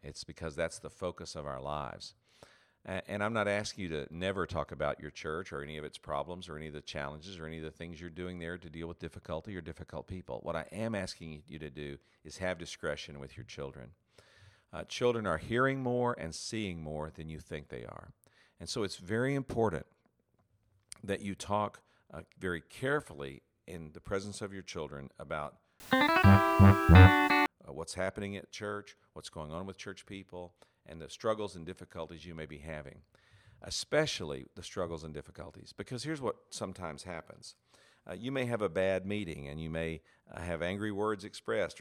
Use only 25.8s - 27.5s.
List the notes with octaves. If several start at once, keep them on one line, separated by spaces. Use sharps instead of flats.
C4
D4
E4
F#4
G2 E4 G4
G2
E2
F#2 D4 F#4
D4 F#4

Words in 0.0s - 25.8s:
It's because that's the focus of our lives. And I'm not asking you to never talk about your church or any of its problems or any of the challenges or any of the things you're doing there to deal with difficulty or difficult people. What I am asking you to do is have discretion with your children. Uh, children are hearing more and seeing more than you think they are. And so it's very important that you talk uh, very carefully in the presence of your children about